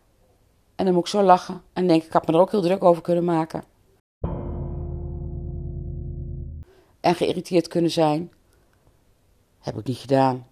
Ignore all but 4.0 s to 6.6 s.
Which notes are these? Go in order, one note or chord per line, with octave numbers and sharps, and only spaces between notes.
F1 D#2 C#3 F3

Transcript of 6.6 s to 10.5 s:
En geïrriteerd kunnen zijn. Heb ik niet gedaan.